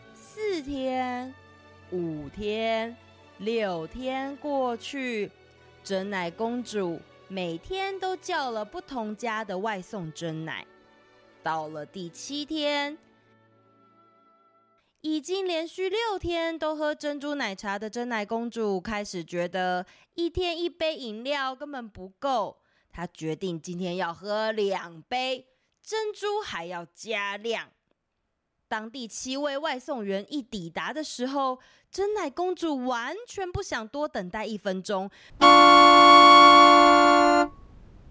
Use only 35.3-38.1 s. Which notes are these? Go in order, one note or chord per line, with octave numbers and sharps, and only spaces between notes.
D4 F4 C#6 F6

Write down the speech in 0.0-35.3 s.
四天、五天。六天过去，珍奶公主每天都叫了不同家的外送珍奶。到了第七天，已经连续六天都喝珍珠奶茶的珍奶公主开始觉得一天一杯饮料根本不够，她决定今天要喝两杯，珍珠还要加量。当第七位外送员一抵达的时候，珍奶公主完全不想多等待一分钟，